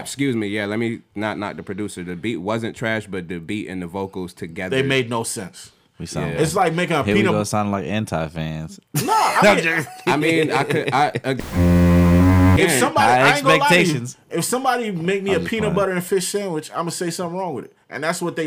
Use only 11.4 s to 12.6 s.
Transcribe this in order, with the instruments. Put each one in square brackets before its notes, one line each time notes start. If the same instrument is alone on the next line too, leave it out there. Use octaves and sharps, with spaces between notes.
[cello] F2
F#2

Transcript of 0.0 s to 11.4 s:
Excuse me. Yeah, let me not not the producer. The beat wasn't trash, but the beat and the vocals together. They made no sense. We sound. Yeah. It's like making a Here we go, peanut. sounding like anti fans. No, I mean, I mean, I could. I again.